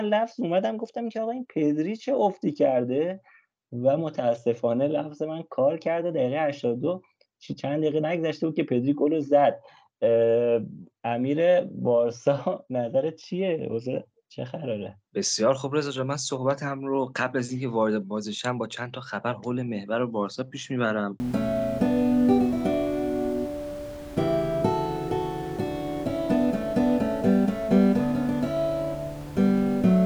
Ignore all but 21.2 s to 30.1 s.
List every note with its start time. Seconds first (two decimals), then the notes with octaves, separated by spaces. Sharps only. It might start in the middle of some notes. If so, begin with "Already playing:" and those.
Already playing: E2 B2
21.34 A3 C#4
21.81 B3 D4
22.28 G4
22.41 F#4
22.52 E4
22.65 D4 F#4
24.17 D2 C#3 E3 E4 G4
24.64 F#4 A4
25.11 F#4 A4
25.58 D4 F#4
26.06 C#4 E4
26.30 B3 D4
26.53 A3 C#4
26.76 B3 D4
27.00 A3 C#4
27.24 G3 B3
27.47 A3 C#4
27.71 G3 B3
27.95 D2 D3 B3 D4
28.15 C#4
28.29 D4
28.42 C#4 E4
29.37 G3 B3
29.84 F#3 A3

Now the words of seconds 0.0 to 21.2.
لفظ اومدم گفتم که آقا این پدری چه افتی کرده؟ و متاسفانه لفظ من کار کرده دقیقه 82 چند دقیقه نگذشته بود که پدری گل زد. امیر بارسا نظر چیه؟ چه خراره بسیار خوب رضا جان. من هم رو قبل از اینکه وارد بازیشم با چند تا خبر حول محور و بارسا پیش می‌برم.